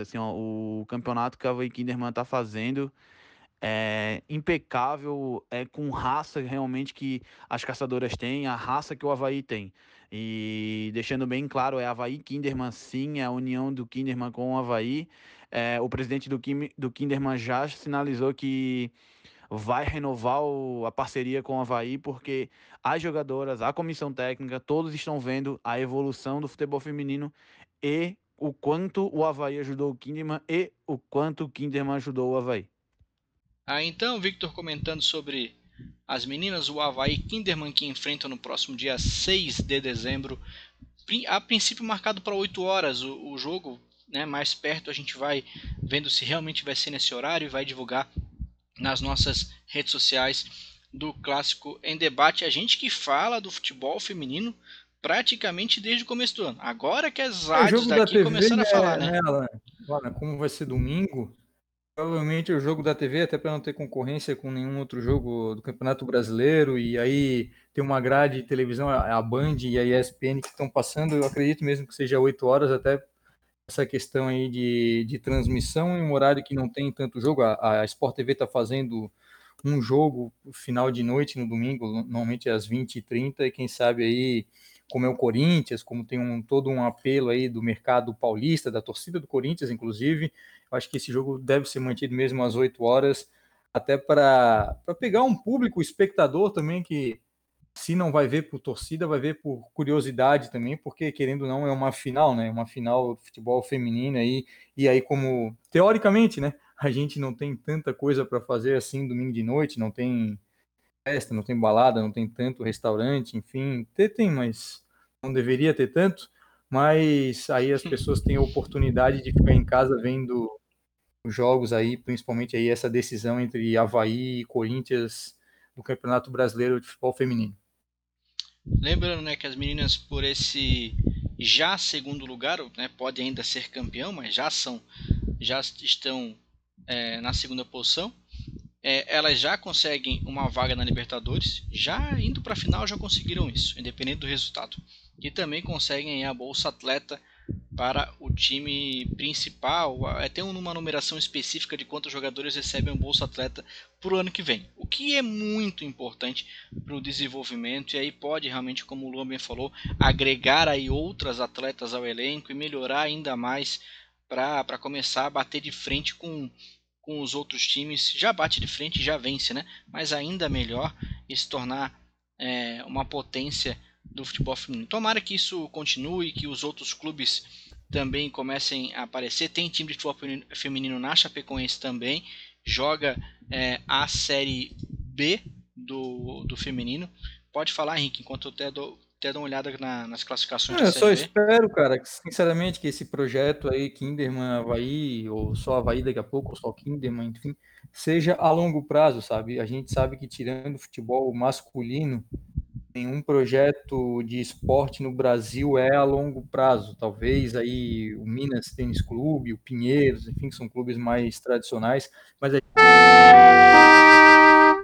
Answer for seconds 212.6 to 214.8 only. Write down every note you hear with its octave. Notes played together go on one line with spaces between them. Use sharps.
F2 B3 A4 F#5
G4
D#4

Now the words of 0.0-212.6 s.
Assim, ó, o campeonato que a Havaí Kinderman está fazendo é impecável, é com raça realmente que as caçadoras têm, a raça que o Havaí tem. E deixando bem claro, é Havaí Kinderman sim, é a união do Kinderman com o Havaí. É, o presidente do, Kim, do Kinderman já sinalizou que vai renovar o, a parceria com o Havaí, porque as jogadoras, a comissão técnica, todos estão vendo a evolução do futebol feminino e o quanto o Havaí ajudou o Kinderman e o quanto o Kinderman ajudou o Havaí. Ah, então, Victor comentando sobre as meninas, o Havaí Kinderman que enfrenta no próximo dia 6 de dezembro, a princípio marcado para 8 horas o, o jogo, né, mais perto a gente vai vendo se realmente vai ser nesse horário e vai divulgar nas nossas redes sociais do Clássico em Debate. A gente que fala do futebol feminino praticamente desde o começo do ano. Agora que as rádios daqui TV, começaram a falar, né? né como vai ser domingo, provavelmente o jogo da TV, até para não ter concorrência com nenhum outro jogo do Campeonato Brasileiro, e aí tem uma grade de televisão, a Band e a ESPN que estão passando, eu acredito mesmo que seja 8 horas, até essa questão aí de, de transmissão em um horário que não tem tanto jogo. A, a Sport TV está fazendo um jogo final de noite no domingo, normalmente às 20h30, e quem sabe aí, como é o Corinthians, como tem um, todo um apelo aí do mercado paulista, da torcida do Corinthians, inclusive, eu acho que esse jogo deve ser mantido mesmo às 8 horas, até para pegar um público, espectador também, que se não vai ver por torcida, vai ver por curiosidade também, porque querendo ou não é uma final, né? Uma final do futebol feminino aí, e aí como teoricamente, né, a gente não tem tanta coisa para fazer assim domingo de noite, não tem festa, não tem balada, não tem tanto restaurante, enfim, tem, tem mas não deveria ter tanto, mas aí as pessoas têm a oportunidade de ficar em casa vendo os jogos aí, principalmente aí essa decisão entre Havaí e Corinthians no Campeonato Brasileiro de Futebol Feminino. Lembrando né, que as meninas, por esse já segundo lugar, né, pode ainda ser campeão, mas já são, já estão é, na segunda posição. É, elas já conseguem uma vaga na Libertadores, já indo para a final já conseguiram isso, independente do resultado. E também conseguem a bolsa atleta para o time principal. É, tem uma numeração específica de quantos jogadores recebem o Bolsa Atleta para o ano que vem, o que é muito importante para o desenvolvimento e aí pode realmente, como o Luan bem falou, agregar aí outras atletas ao elenco e melhorar ainda mais para começar a bater de frente com, com os outros times. Já bate de frente, já vence, né? Mas ainda melhor e se tornar é, uma potência do futebol feminino. Tomara que isso continue, que os outros clubes também comecem a aparecer. Tem time de futebol feminino na Chapecoense também. Joga é, a Série B do, do feminino. Pode falar, Henrique, enquanto eu até dou, até dou uma olhada na, nas classificações. eu só espero, cara, que, sinceramente, que esse projeto aí, Kinderman Havaí, ou só Havaí daqui a pouco, ou só Kinderman, enfim, seja a longo prazo, sabe? A gente sabe que tirando o futebol masculino, nenhum projeto de esporte no Brasil é a longo prazo. Talvez aí o Minas Tênis Clube, o Pinheiros, enfim, são clubes mais tradicionais, mas a